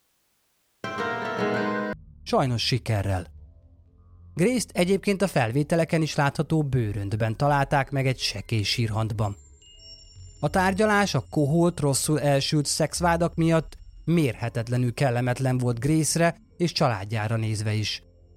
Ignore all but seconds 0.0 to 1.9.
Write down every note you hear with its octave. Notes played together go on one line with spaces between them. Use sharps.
C5 E5 G5
A#3 B3 A#4
A4 E5
G#3 B3 D#4
B4 C5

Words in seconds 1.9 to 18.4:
Sajnos sikerrel. Grace-t egyébként a felvételeken is látható bőröndben találták meg egy sekély sírhandban. A tárgyalás a koholt, rosszul elsült szexvádak miatt mérhetetlenül kellemetlen volt Grace-re és családjára nézve is.